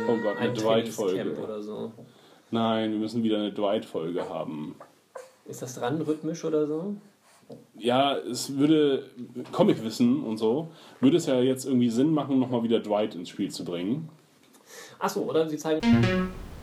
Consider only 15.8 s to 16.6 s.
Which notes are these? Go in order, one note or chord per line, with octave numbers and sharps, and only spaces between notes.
A#3
A#2
F#3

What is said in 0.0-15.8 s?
Oh Gott, eine ein Dwight-Folge. Oder so. Nein, wir müssen wieder eine Dwight-Folge haben. Ist das dran, rhythmisch oder so? ja, es würde Comicwissen und so, würde es ja jetzt irgendwie Sinn machen, nochmal wieder Dwight ins Spiel zu bringen. Achso, oder sie zeigen